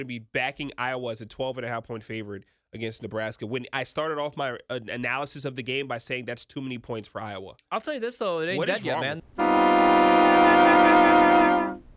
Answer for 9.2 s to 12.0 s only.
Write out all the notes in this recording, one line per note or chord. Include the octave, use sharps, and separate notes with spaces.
G3 B3 C4 D#4 F4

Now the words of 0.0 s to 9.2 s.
to be backing Iowa as a 12 and a half point favorite against Nebraska. When I started off my uh, analysis of the game by saying that's too many points for Iowa. I'll tell you this though, it ain't What dead yet, man.